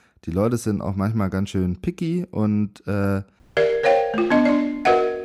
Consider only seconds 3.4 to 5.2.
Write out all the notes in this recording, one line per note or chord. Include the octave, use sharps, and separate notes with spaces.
G4 A#4 D5 E5
A#4 C5 C#5 F5 G5
A3 F4
B3 D4 D#5
D4 D5
F#4 A#4 B4 D#5 E5 F#5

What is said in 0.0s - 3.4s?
die Leute sind auch manchmal ganz schön picky und äh,